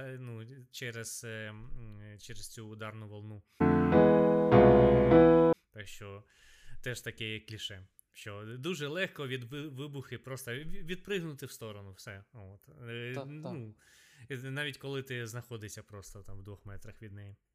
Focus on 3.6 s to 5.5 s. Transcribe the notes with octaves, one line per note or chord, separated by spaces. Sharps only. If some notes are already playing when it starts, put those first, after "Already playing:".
Already playing: F2 D3 A3
E3 G#3 B3
C2 B2 G#3 B3 F4
E3 B3 E4